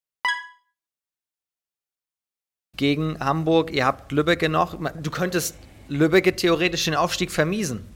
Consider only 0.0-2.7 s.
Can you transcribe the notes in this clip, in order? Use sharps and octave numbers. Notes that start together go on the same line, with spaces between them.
B5 G#6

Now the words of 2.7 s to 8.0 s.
gegen Hamburg, ihr habt Lübbecke noch. Du könntest Lübbecke theoretisch den Aufstieg vermiesen.